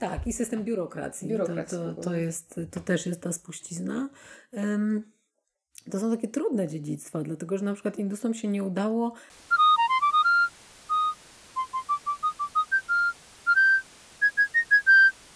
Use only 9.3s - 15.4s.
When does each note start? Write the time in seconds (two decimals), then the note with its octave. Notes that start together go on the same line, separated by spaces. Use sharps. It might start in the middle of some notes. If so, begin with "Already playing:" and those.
9.51 F6
9.58 D#6
9.78 A#5
9.89 C6
10.01 D6
10.13 D#6
10.24 F6
10.90 D#6
11.56 C6
11.73 C6
11.89 D6
12.07 D6
12.23 D#6
12.39 D6
12.55 D#6
12.72 G6
12.89 F6
13.47 F6
13.56 G6
14.22 G#6
14.38 G#6
14.55 A#6
14.71 G#6
14.87 G6